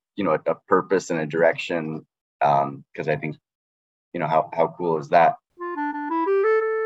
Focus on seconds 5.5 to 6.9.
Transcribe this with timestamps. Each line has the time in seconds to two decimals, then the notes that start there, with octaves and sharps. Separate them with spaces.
5.60 F4
5.76 D4
5.93 D4
6.10 E4
6.27 G4
6.44 A4
6.61 A4